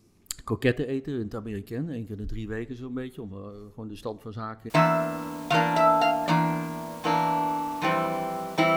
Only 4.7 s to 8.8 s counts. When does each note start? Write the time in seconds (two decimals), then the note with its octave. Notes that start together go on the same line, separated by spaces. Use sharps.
4.74 E2 E3 A#3 D4 E5
5.50 E2 E3 A#3 D4 F5
5.76 E5
6.01 F5
6.28 E2 E3 A#3 D4 D5
7.04 E2 E3 A#3 D4
7.82 F2 E3 G3 C4 E4
8.58 E3 G3 C4 E4